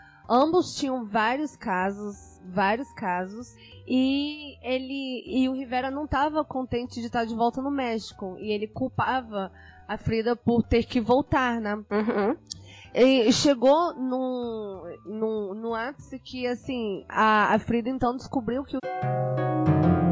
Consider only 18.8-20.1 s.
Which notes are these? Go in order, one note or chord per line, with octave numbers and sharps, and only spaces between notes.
F#4 C5
C3 G#3
D#4 F#4 C#5
F#2 D3 D#3 G3 G#3
F2 F3 F4